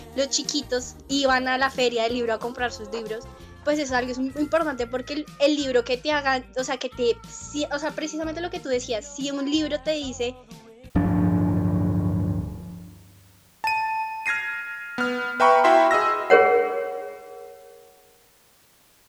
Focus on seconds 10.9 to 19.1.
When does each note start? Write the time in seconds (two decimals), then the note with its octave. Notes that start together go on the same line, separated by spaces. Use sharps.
10.95 D1 G2 F3 D4
13.64 A5 D#7
14.26 F6 G#6 A#6 C7 D#7
14.98 B3 F6
15.40 B4 E5 G5 A#5 B5 C#6
15.64 E4 F#4 E5 G5 B5 C6
15.91 G#4 D#5 E6 A#6
16.30 G#4 A#4 C#5 F#5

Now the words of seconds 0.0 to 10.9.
los chiquitos iban a la feria del libro a comprar sus libros. Pues es algo muy importante porque el, libro que te hagan, o sea, que te, o sea, precisamente lo que tú decías, si un libro te dice,